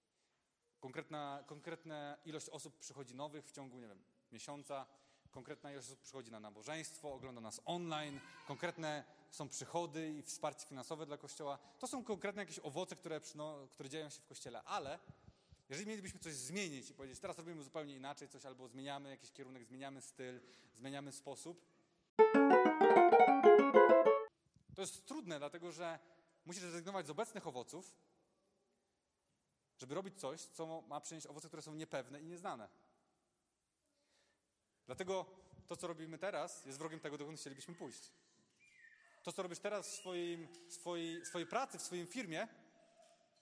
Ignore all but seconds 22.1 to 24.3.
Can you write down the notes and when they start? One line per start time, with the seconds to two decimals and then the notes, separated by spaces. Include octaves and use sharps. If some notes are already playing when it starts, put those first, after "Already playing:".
22.19 A4
22.34 C#4
22.50 F#4 B4
22.65 D#4
22.81 G4 A#4
22.90 G5
22.96 F4 F#5
23.12 A#4 G5
23.19 F#5
23.27 C#4 G5
23.43 F4 G#4
23.58 C#4 C#5
23.74 F4 G#4 B4 C5
23.89 E4 C5
24.05 A4 C#5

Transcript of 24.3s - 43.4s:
to jest trudne, dlatego że musisz rezygnować z obecnych owoców, żeby robić coś, co ma przynieść owoce, które są niepewne i nieznane. Dlatego to, co robimy teraz, jest wrogiem tego, dokąd chcielibyśmy pójść. To, co robisz teraz w swoim, swojej, swojej pracy, w swoim firmie,